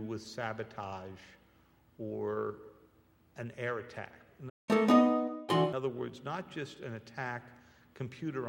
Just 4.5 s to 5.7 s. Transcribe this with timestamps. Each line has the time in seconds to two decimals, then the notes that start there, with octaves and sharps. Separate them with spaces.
4.70 A3 A#3 A4
4.88 B3 D#4 D#5
5.50 D3 E3 F#4 C6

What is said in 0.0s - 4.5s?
with sabotage or an air attack. In